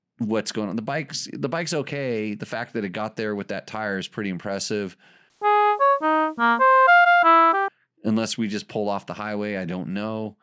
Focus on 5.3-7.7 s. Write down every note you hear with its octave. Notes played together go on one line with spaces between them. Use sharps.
G#4
C#5
D#4
A#3
C5
F5
F5
E4
G4